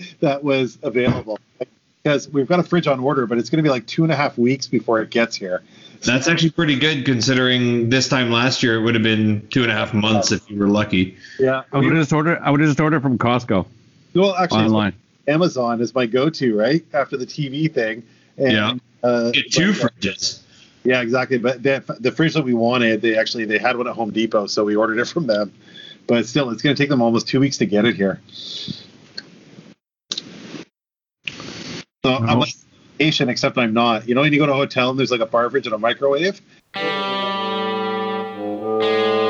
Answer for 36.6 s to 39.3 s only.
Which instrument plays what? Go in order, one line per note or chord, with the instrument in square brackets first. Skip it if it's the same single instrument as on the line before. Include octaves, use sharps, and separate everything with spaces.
[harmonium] D3 E3 [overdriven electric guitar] G3
[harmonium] C#3
C3
B2
A2
G#2
A#2
A2
[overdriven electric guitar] G#3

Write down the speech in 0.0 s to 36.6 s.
that was available because we've got a fridge on order, but it's going to be like two and a half weeks before it gets here. That's actually pretty good considering this time last year it would have been two and a half months if you were lucky. Yeah. I would have just ordered. I would just ordered from Costco Well, actually, online. Amazon is my go-to, right after the TV thing. And, Yeah. Uh, Get two but- fridges. Yeah, exactly. But the, the fridge that we wanted, they actually they had one at Home Depot, so we ordered it from them. But still, it's going to take them almost two weeks to get it here. So I'm like patient, except I'm not. You know, when you go to a hotel and there's like a bar fridge and a microwave.